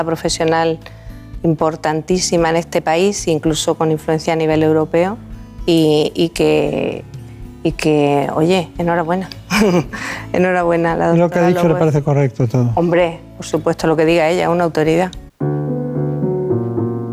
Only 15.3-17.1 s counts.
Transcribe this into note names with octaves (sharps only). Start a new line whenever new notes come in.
D2
B3
D2
F#3
A#2
A#2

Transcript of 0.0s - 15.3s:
profesional importantísima en este país, incluso con influencia a nivel europeo, y, que, y que, oye, enhorabuena. enhorabuena. La lo que ha dicho le parece correcto todo. Hombre, por supuesto, lo que diga ella, es una autoridad,